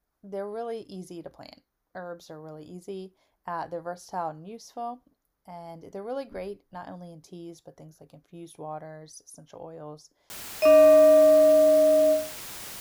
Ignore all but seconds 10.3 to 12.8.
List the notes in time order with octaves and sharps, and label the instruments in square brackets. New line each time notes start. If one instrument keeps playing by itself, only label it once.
[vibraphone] D4 D#5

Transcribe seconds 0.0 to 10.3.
they're really easy to plant. Herbs are really easy, uh, they're versatile and useful, and they're really great not only in teas, but things like infused waters, essential oils,